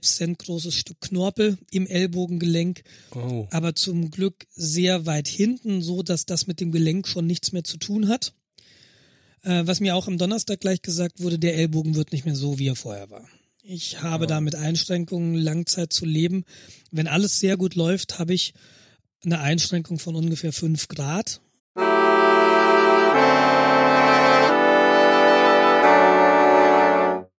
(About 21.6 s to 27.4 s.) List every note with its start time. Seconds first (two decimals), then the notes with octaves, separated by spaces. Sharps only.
21.78 F#3 A3 E4 G4
23.12 F#2 D3 A3 C4
24.47 E3 G3 B3 D4 A4
25.82 F#2 F#3 A3 D4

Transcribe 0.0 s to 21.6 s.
Cent großes Stück Knorpel im Ellbogengelenk, oh. aber zum Glück sehr weit hinten, so dass das mit dem Gelenk schon nichts mehr zu tun hat. Äh, was mir auch am Donnerstag gleich gesagt wurde, der Ellbogen wird nicht mehr so, wie er vorher war. Ich habe ja. da mit Einschränkungen Langzeit zu leben. Wenn alles sehr gut läuft, habe ich eine Einschränkung von ungefähr fünf Grad,